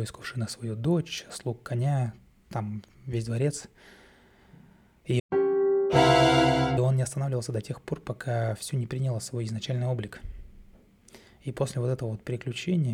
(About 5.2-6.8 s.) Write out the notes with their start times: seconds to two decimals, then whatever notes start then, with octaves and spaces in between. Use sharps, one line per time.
5.32 C#4 G4
5.92 C#2 C3 E4 F5 F#5